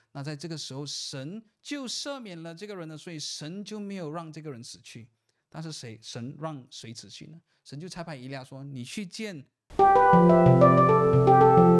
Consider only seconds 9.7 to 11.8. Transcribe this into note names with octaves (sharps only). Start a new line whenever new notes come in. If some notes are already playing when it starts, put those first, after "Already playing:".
G4
B4
F3
E5
C3
D5
D5
A4
C3
G4
A4
F3